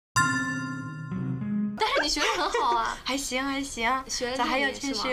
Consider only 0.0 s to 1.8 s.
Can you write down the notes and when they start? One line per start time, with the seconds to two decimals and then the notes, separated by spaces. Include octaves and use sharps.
0.16 B2 D#3 C4 C6 F6 A6
1.12 C3 F#3
1.41 G#3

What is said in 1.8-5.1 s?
但是你学的很好啊， 还行还行。学了六年是吗？